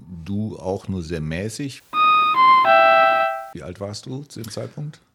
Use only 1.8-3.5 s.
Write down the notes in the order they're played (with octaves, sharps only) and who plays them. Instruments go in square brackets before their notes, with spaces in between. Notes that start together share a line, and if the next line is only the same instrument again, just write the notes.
[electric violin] D#6
C6
E5 G5